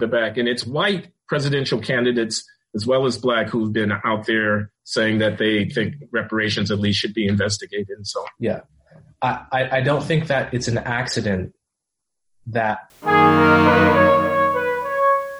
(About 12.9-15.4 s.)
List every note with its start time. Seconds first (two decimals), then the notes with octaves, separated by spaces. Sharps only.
13.06 F#2 D#3 A#3 G#4
13.36 A#4
13.65 B4
13.94 C#5
14.24 C#5
14.54 B4
14.83 C#5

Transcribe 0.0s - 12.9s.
to back, and it's white presidential candidates as well as black who've been out there saying that they think reparations at least should be investigated and so on. Yeah, I, I don't think that it's an accident that